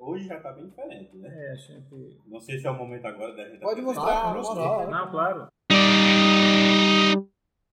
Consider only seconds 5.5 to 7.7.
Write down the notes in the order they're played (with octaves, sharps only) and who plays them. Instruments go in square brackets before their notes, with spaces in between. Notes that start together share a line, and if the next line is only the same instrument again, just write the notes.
[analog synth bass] G3 [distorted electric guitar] D#4 D5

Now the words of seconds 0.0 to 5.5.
Hoje já tá bem diferente, né? É, a gente. Não sei se é o momento agora da gente Pode mostrar, pro mostra. nosso- Não, claro.